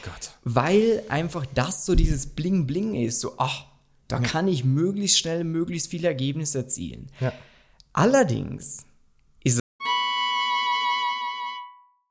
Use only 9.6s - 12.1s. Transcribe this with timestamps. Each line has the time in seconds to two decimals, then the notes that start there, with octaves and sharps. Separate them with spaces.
9.82 B5 C#6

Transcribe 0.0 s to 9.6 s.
Gott. Weil einfach das so dieses Bling-Bling ist. So, ach, da kann ich möglichst schnell möglichst viele Ergebnisse erzielen. Ja. Allerdings ist